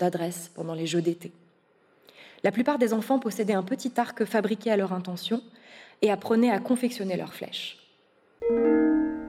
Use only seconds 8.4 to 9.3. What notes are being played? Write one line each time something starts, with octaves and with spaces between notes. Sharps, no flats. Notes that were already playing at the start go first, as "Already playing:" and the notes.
A#4
A#3
C#4
D#4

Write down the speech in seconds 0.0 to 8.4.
d'adresse pendant les jeux d'été. La plupart des enfants possédaient un petit arc fabriqué à leur intention et apprenaient à confectionner leurs flèches.